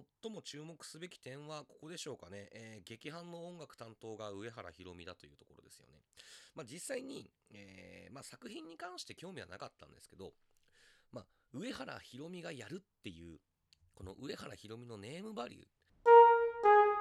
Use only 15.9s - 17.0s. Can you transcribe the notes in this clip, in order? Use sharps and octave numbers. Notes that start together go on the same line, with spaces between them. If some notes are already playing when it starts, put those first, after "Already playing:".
A#4
G#4